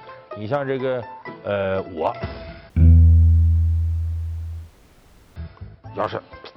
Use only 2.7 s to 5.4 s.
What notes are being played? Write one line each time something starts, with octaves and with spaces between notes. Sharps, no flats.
E2 E3